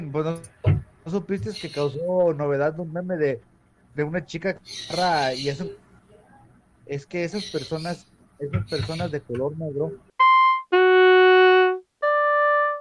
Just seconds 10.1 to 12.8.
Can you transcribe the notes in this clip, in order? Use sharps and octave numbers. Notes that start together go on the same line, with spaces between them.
C6
F#4
D5